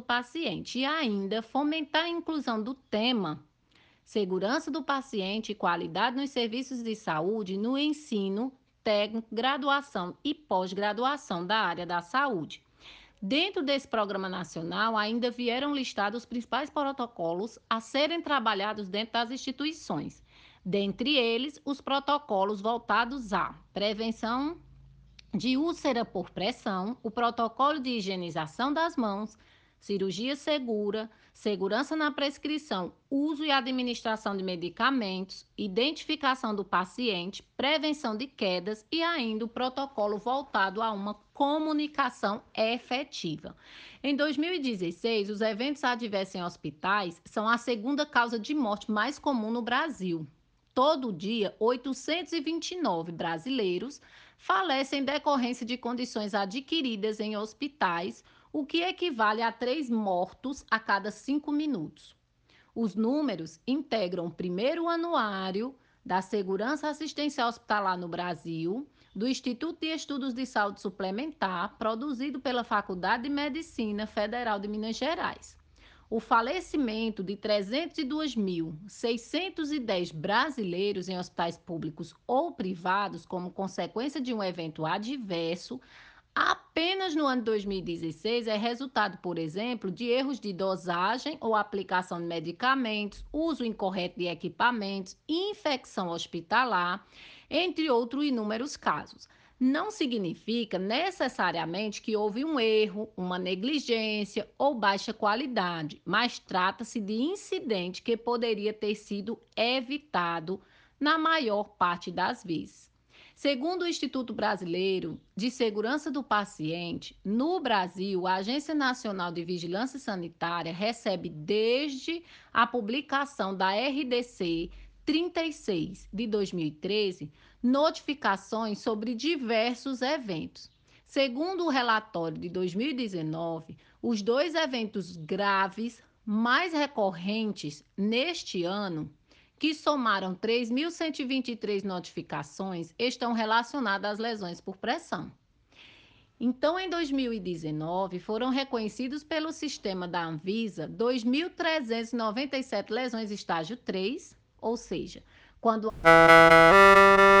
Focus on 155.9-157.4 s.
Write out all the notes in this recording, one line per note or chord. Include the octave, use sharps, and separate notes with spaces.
E3
E3
E3
G3
G3
G3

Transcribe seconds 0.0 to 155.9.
paciente e ainda fomentar a inclusão do tema segurança do paciente e qualidade nos serviços de saúde no ensino técnico, graduação e pós-graduação da área da saúde. Dentro desse programa nacional, ainda vieram listados os principais protocolos a serem trabalhados dentro das instituições. Dentre eles, os protocolos voltados à prevenção de úlcera por pressão, o protocolo de higienização das mãos, cirurgia segura, segurança na prescrição, uso e administração de medicamentos, identificação do paciente, prevenção de quedas e ainda o protocolo voltado a uma comunicação efetiva. Em 2016, os eventos adversos em hospitais são a segunda causa de morte mais comum no Brasil. Todo dia, 829 brasileiros falecem em decorrência de condições adquiridas em hospitais o que equivale a três mortos a cada cinco minutos. Os números integram o primeiro anuário da Segurança Assistencial Hospitalar no Brasil, do Instituto de Estudos de Saúde Suplementar, produzido pela Faculdade de Medicina Federal de Minas Gerais. o falecimento de 302.610 brasileiros em hospitais públicos ou privados como consequência de um evento adverso apenas no ano 2016 é resultado, por exemplo, de erros de dosagem ou aplicação de medicamentos, uso incorreto de equipamentos, infecção hospitalar, entre outros inúmeros casos não significa necessariamente que houve um erro, uma negligência ou baixa qualidade, mas trata-se de incidente que poderia ter sido evitado na maior parte das vezes. Segundo o Instituto Brasileiro de Segurança do Paciente, no Brasil, a Agência Nacional de Vigilância Sanitária recebe desde a publicação da RDC 36 de 2013 notificações sobre diversos eventos. Segundo o relatório de 2019, os dois eventos graves mais recorrentes neste ano, que somaram 3.123 notificações, estão relacionados às lesões por pressão. Então, em 2019, foram reconhecidos pelo sistema da Anvisa 2.397 lesões estágio 3 ou seja, quando